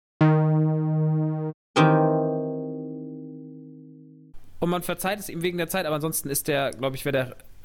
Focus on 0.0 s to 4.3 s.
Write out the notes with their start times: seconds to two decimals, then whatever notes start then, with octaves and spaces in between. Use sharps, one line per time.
0.21 D#3
1.76 D#3 E3 C4 G4 A#4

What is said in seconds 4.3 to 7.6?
und man verzeiht es ihm wegen der Zeit, aber ansonsten ist der, glaube ich, wäre der